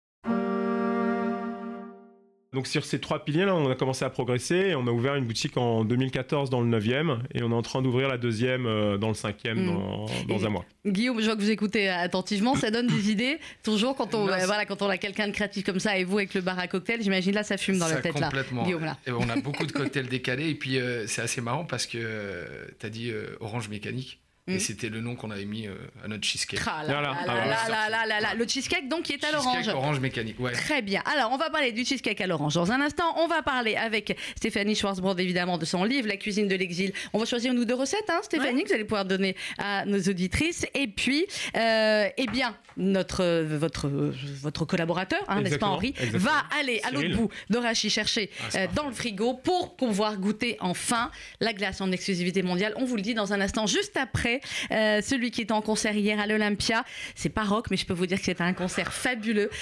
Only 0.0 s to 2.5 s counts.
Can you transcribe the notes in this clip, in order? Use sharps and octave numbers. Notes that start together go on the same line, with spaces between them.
G3 A#3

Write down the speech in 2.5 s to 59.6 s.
Donc sur ces trois piliers là on a commencé à progresser et on a ouvert une boutique en en 2014 dans le 9e et on est en train d'ouvrir la deuxième euh, dans le 5e mm. dans, un mois. Guillaume, je vois que vous écoutez attentivement, ça donne des idées. Toujours quand on, voilà, quand on a quelqu'un de créatif comme ça et vous avec le bar à cocktail, j'imagine là ça fume dans la tête là. Guillaume, là. Et on a beaucoup de cocktails décalés et puis euh, c'est assez marrant parce que euh, tu as dit orange mécanique. Et mm. c'était le nom qu'on avait mis euh, à notre cheesecake. Ah là, là, là, le cheesecake donc qui est à l'orange. Cheesecake orange mécanique, ouais. Très bien. Alors on va parler du cheesecake à l'orange dans un instant. On va parler avec Stéphanie Schwarzbrod évidemment de son livre La cuisine de l'exil. On va choisir une ou deux recettes, hein, Stéphanie, que vous allez pouvoir donner à nos auditrices. Et puis, euh, eh bien, notre votre votre collaborateur, hein, n'est-ce pas Henri, va aller à l'autre bout d'Orachi chercher ah, euh, dans le frigo pour pouvoir goûter enfin la glace en exclusivité mondiale. On vous le dit dans un instant, juste après euh, celui qui était en concert hier à l'Olympia, c'est pas rock, mais je peux vous dire que c'était un concert fabuleux.